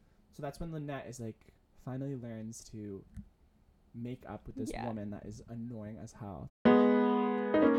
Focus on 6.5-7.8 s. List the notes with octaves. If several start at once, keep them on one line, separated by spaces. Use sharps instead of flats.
G#3 B3
D#4
A#3 C#4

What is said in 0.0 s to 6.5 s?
So that's when Lynette is like, finally learns to make up with this Yeah. woman that is annoying as hell.